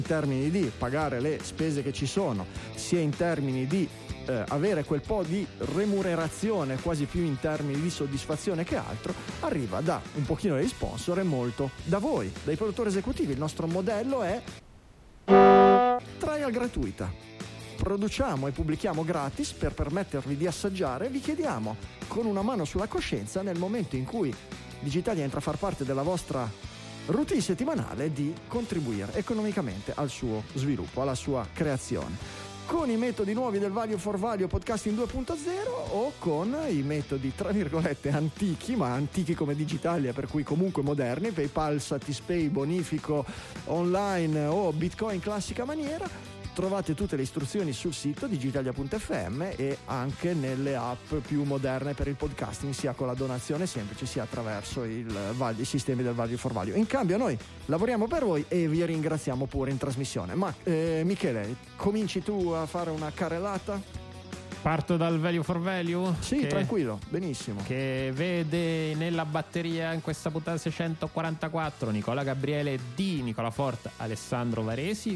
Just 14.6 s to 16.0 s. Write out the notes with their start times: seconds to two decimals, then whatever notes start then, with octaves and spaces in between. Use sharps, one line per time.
15.28 G3 B3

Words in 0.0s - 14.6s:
in termini di pagare le spese che ci sono, sia in termini di eh, avere quel po' di remunerazione quasi più in termini di soddisfazione che altro, arriva da un pochino degli sponsor e molto da voi, dai produttori esecutivi. Il nostro modello è